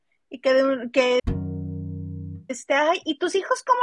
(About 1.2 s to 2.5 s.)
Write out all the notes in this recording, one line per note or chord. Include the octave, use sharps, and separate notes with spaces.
F#2 D#3